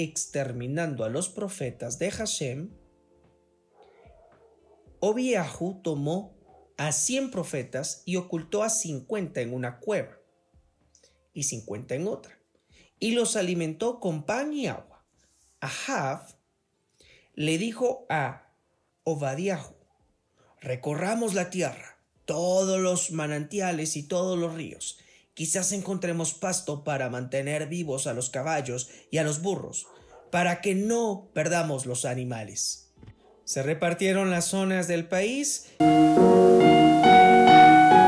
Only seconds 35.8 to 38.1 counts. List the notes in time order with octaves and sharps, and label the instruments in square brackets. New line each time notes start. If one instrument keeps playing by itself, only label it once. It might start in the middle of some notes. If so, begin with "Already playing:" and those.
Already playing: [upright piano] D#3 [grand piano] F5
[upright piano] F#3 A#3
[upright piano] D#3 [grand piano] F5
[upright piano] F#3 A#3 [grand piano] F#5
[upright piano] D#3 [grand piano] F#5
[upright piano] F#3 [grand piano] G#5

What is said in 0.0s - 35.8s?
exterminando a los profetas de Hashem, Obiahu tomó a 100 profetas y ocultó a 50 en una cueva y 50 en otra, y los alimentó con pan y agua. Ahab le dijo a Obadiahu, recorramos la tierra, todos los manantiales y todos los ríos, Quizás encontremos pasto para mantener vivos a los caballos y a los burros, para que no perdamos los animales. Se repartieron las zonas del país